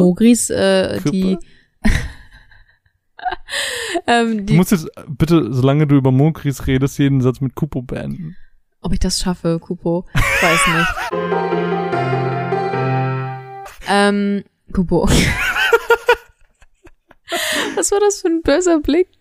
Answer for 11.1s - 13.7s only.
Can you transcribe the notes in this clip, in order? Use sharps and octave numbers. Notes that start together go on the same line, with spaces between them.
F3 G#4 C5
G4 A#4
F3 F4 G#4
G4
C3 F4
G4
F3 F4
G4
C3